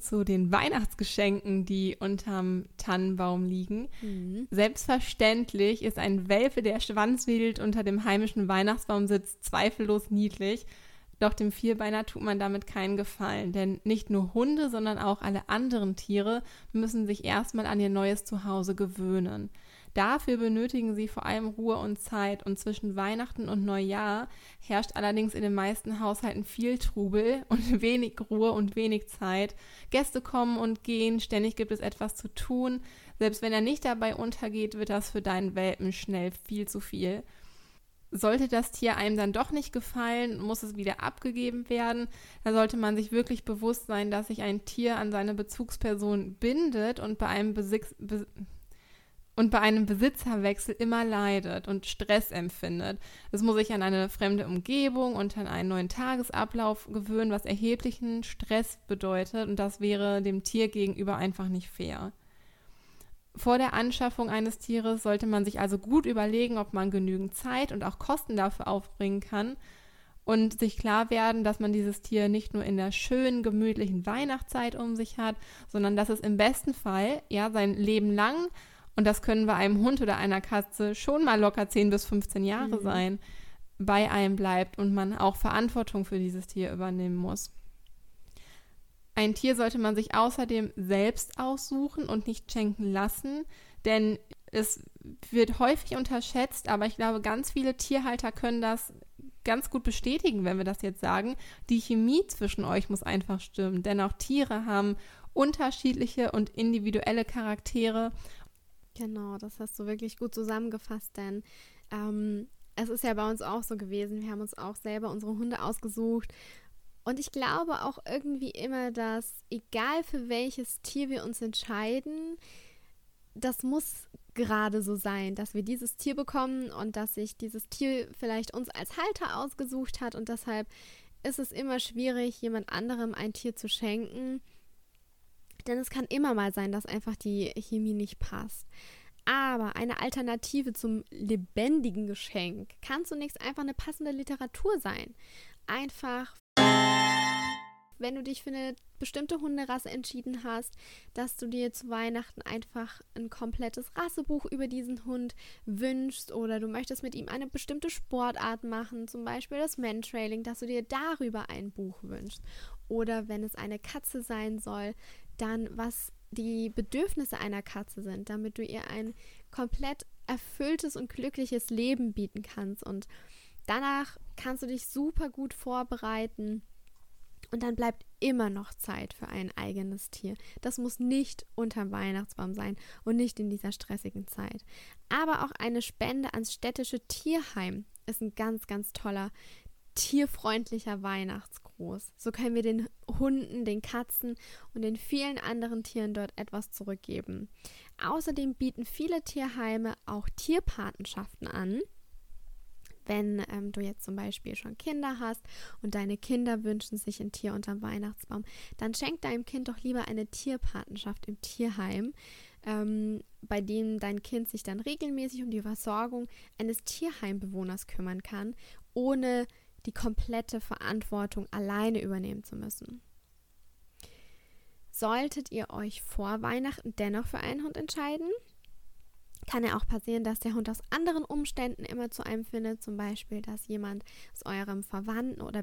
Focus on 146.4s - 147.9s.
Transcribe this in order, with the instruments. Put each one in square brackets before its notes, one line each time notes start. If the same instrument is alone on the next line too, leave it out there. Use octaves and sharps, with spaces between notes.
[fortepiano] C3 G#3 [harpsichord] C4 [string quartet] A5 C6 A#6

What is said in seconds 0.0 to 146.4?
zu den Weihnachtsgeschenken, die unterm Tannenbaum liegen. Mhm. Selbstverständlich ist ein Welpe, der Schwanz wedelt unter dem heimischen Weihnachtsbaum sitzt, zweifellos niedlich. Doch dem Vierbeiner tut man damit keinen Gefallen, denn nicht nur Hunde, sondern auch alle anderen Tiere müssen sich erstmal an ihr neues Zuhause gewöhnen. Dafür benötigen sie vor allem Ruhe und Zeit und zwischen Weihnachten und Neujahr herrscht allerdings in den meisten Haushalten viel Trubel und wenig Ruhe und wenig Zeit. Gäste kommen und gehen, ständig gibt es etwas zu tun. Selbst wenn er nicht dabei untergeht, wird das für deinen Welpen schnell viel zu viel. Sollte das Tier einem dann doch nicht gefallen, muss es wieder abgegeben werden. Da sollte man sich wirklich bewusst sein, dass sich ein Tier an seine Bezugsperson bindet und bei einem Besitz, Be und bei einem Besitzerwechsel immer leidet und Stress empfindet. Es muss sich an eine fremde Umgebung und an einen neuen Tagesablauf gewöhnen, was erheblichen Stress bedeutet und das wäre dem Tier gegenüber einfach nicht fair. Vor der Anschaffung eines Tieres sollte man sich also gut überlegen, ob man genügend Zeit und auch Kosten dafür aufbringen kann und sich klar werden, dass man dieses Tier nicht nur in der schönen, gemütlichen Weihnachtszeit um sich hat, sondern dass es im besten Fall ja sein Leben lang und das können bei einem Hund oder einer Katze schon mal locker 10 bis 15 Jahre mhm. sein, bei einem bleibt und man auch Verantwortung für dieses Tier übernehmen muss. Ein Tier sollte man sich außerdem selbst aussuchen und nicht schenken lassen, denn es wird häufig unterschätzt, aber ich glaube, ganz viele Tierhalter können das ganz gut bestätigen, wenn wir das jetzt sagen. Die Chemie zwischen euch muss einfach stimmen, denn auch Tiere haben unterschiedliche und individuelle Charaktere Genau, das hast du wirklich gut zusammengefasst, denn ähm, es ist ja bei uns auch so gewesen. Wir haben uns auch selber unsere Hunde ausgesucht Und ich glaube auch irgendwie immer, dass egal für welches Tier wir uns entscheiden, das muss gerade so sein, dass wir dieses Tier bekommen und dass sich dieses Tier vielleicht uns als Halter ausgesucht hat und deshalb ist es immer schwierig, jemand anderem ein Tier zu schenken. Denn es kann immer mal sein, dass einfach die Chemie nicht passt. Aber eine Alternative zum lebendigen Geschenk kann zunächst einfach eine passende Literatur sein einfach,